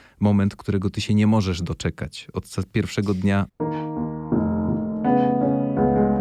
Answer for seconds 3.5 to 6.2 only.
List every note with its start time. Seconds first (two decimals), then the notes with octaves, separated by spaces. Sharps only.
3.60 D#3 A#3
3.96 D#2
4.32 F1
4.68 F1
5.04 C#3 B3
5.41 C#3 C#4
5.77 C#2 B3
5.96 G#3